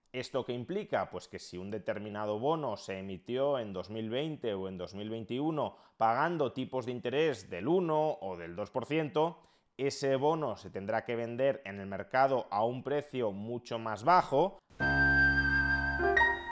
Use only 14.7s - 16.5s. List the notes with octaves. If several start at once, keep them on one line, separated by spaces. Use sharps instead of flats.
C#2 G6
F4 G4
A#5 A#6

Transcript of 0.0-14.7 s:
¿Esto qué implica? Pues que si un determinado bono se emitió en 2020 o en 2021 pagando tipos de interés del 1 o del 2%, ese bono se tendrá que vender en el mercado a un precio mucho más bajo